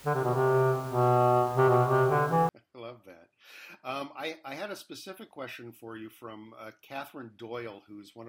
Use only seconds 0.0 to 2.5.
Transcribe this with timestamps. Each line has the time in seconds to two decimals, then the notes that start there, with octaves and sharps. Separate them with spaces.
0.06 D3
0.15 C3
0.24 B2
0.34 C3
0.87 B2
1.57 C3
1.69 B2
1.89 C3
2.10 D3
2.30 E3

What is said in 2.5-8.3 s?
love that. Um, I, I, had a specific question for you from uh, Catherine Doyle, who's one